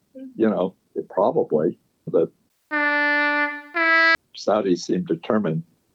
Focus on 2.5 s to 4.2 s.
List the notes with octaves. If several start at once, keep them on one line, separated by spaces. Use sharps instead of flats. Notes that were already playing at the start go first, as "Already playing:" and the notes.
D4
E4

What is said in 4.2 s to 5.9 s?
Saudis seem determined,